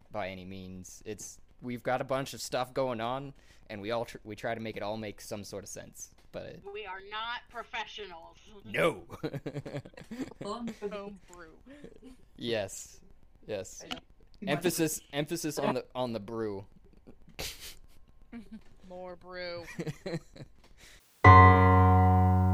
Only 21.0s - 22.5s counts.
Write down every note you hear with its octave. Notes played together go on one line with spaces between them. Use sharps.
F#2 C6 B6